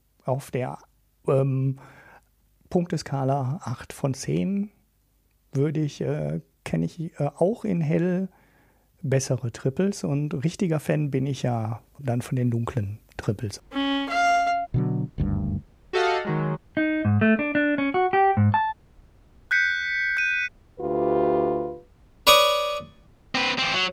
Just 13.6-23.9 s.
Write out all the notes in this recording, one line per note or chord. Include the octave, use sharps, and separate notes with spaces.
C#4
F5
B2 D3 F#3
F#1 D2 G2
F#4 G4 A4 D#5 F5 F#5
D#3 F#3 G#3
D#4
G#2
A3
D4
D4
C#4
F#4
G4
G#2
A5
F#6 G6 B6 C#7
G6 D#7
D2 F4 G4 B4
B4 C#5 D5 C#6 D#6
C4 B4
E3 C4
F#3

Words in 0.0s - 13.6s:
Auf der ähm, Punkteskala 8 von 10 würde ich, äh, kenne ich äh, auch in hell bessere Triples und richtiger Fan bin ich ja dann von den dunklen Triples.